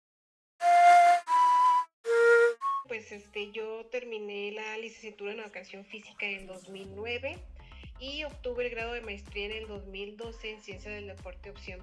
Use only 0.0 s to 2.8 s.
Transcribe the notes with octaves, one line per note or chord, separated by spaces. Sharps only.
F5
B5
A#4
C#6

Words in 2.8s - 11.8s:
pues este, yo terminé la licenciatura en educación física en 2009 y obtuve el grado de maestría en el 2012 en ciencia del deporte opción